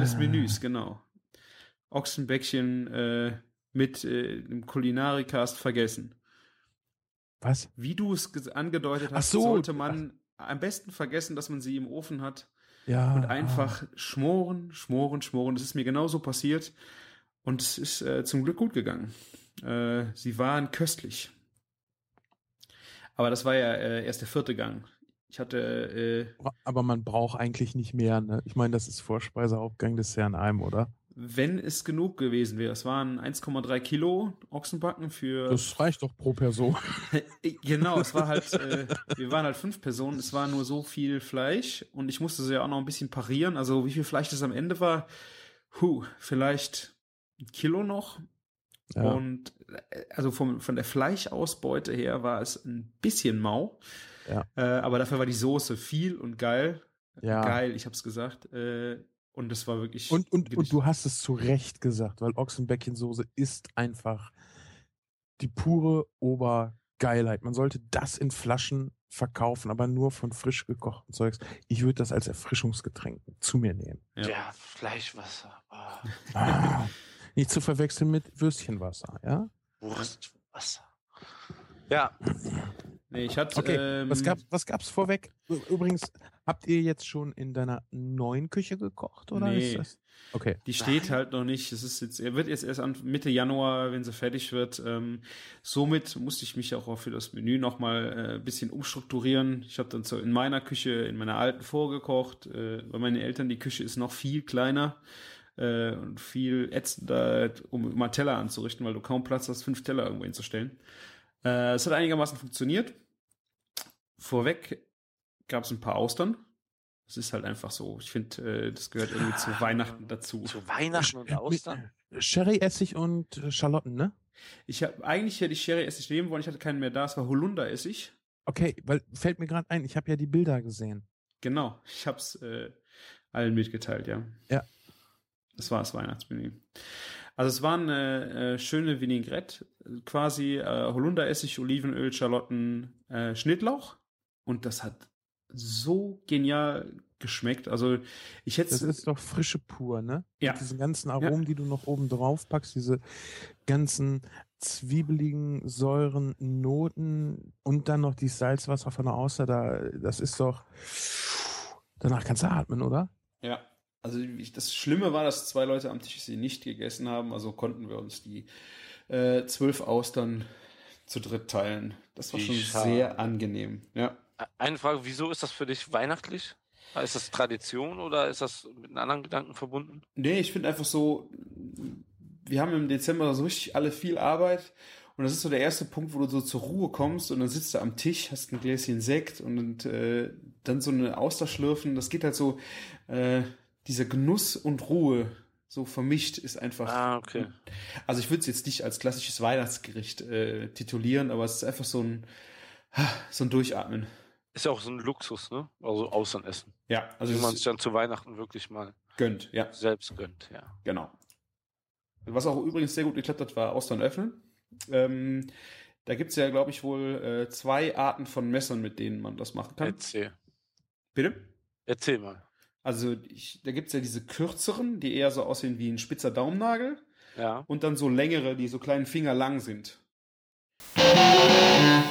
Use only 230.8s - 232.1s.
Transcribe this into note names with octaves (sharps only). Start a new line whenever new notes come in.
E2 D4 C5
F3 F4 F#5
F#4 C5
G#3 F#4 B4 C#5
D3